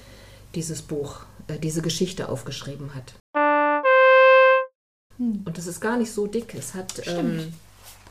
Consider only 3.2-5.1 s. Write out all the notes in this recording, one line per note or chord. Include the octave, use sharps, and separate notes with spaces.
D4
C5